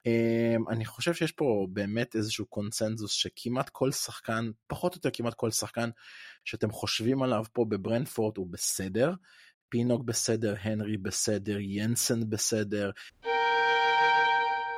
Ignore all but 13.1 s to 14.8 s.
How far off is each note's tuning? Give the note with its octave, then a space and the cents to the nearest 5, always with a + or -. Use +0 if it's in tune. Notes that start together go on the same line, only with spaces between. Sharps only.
A#4 +0 G5 +0